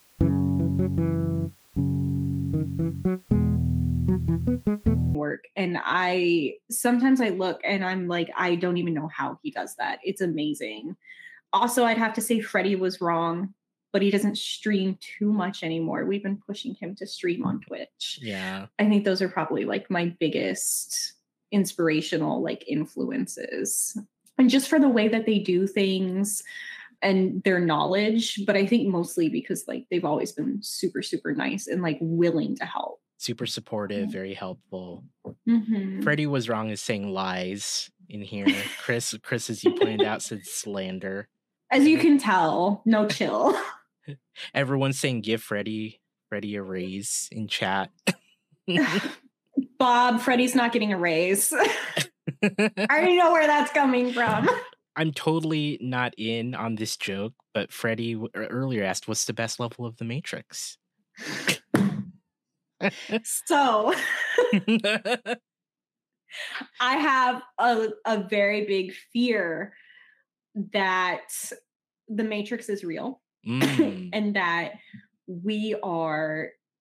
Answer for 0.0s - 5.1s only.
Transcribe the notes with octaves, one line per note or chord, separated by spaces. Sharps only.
F#2 C#3 E3
E3
F#3
E3
F#2 C#3
D#3
E3
F#3
E2 B2 G#3
F#3
E3
B3
G#3
E2 B2 A3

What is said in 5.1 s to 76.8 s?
work. And I sometimes I look and I'm like, I don't even know how he does that. It's amazing. Also, I'd have to say Freddie was wrong but he doesn't stream too much anymore. We've been pushing him to stream on Twitch. Yeah. I think those are probably like my biggest inspirational like influences. And just for the way that they do things and their knowledge, but I think mostly because like they've always been super super nice and like willing to help. Super supportive, very helpful. Mm-hmm. Freddie was wrong as saying lies in here. Chris, Chris, as you pointed out, said slander. As you can tell, no chill. Everyone's saying give Freddie Freddie a raise in chat. Bob, Freddie's not getting a raise. I already know where that's coming from. I'm totally not in on this joke, but Freddie er, earlier asked, "What's the best level of the Matrix?" so, I have a, a very big fear that the Matrix is real mm. and that we are